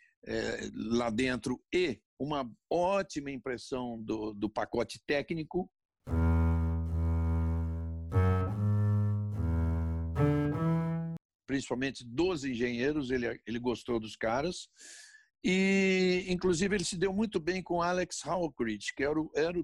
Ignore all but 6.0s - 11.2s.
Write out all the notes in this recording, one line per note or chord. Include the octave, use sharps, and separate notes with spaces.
E2
E2
F#2
G#2
E2
D3
E3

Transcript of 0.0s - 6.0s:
é, lá dentro e uma ótima impressão do, do pacote técnico,